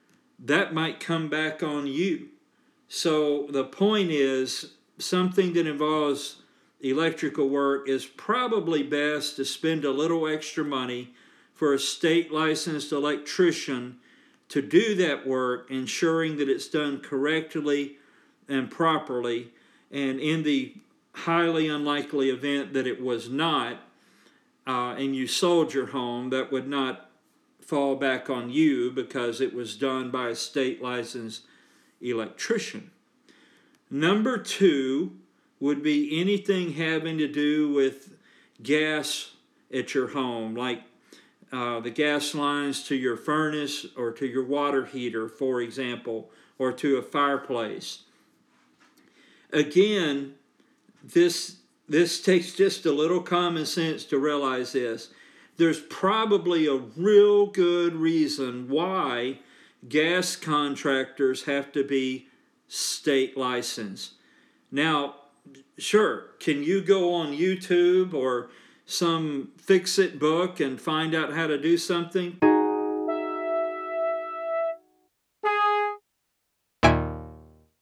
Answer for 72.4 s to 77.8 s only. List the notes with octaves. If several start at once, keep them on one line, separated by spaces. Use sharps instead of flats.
D#4 F#4 G#4
E5
G#4
D#2 A#2 E5 G#5 D7 D#7